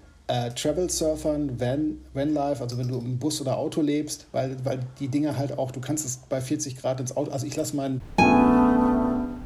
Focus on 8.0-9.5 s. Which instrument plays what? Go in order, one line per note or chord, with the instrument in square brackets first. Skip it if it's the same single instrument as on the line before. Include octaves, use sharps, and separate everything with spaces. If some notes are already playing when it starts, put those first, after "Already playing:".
[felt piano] A#1 C#4 G5 [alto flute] A3 [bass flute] B3 [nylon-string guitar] G#5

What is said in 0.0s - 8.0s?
äh, Travel-Surfern, Van, Vanlife, also wenn du im Bus oder Auto lebst, weil, weil die Dinge halt auch, du kannst es bei 40 Grad ins Auto, also ich lasse mein